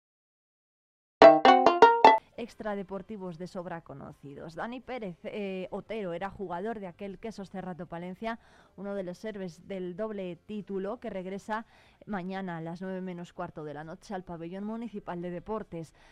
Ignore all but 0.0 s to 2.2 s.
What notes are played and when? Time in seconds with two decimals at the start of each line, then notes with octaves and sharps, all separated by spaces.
1.22 D#3 E5
1.45 C4 F#4
1.66 F4
1.82 A#4
2.04 E5 A5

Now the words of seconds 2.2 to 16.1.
extradeportivos de sobra conocidos. Dani Pérez eh, Otero era jugador de aquel Quesos Cerrato Palencia, uno de los héroes del doble título que regresa mañana a las 9 menos cuarto de la noche al pabellón municipal de deportes.